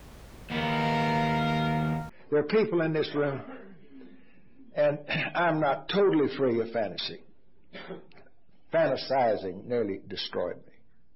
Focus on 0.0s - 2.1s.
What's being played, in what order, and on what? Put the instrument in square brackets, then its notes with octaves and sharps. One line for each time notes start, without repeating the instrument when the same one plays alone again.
[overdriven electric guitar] D#2 B3 [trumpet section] A#4 F5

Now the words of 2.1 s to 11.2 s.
There are people in this room, and I'm not totally free of fantasy. Fantasizing nearly destroyed me.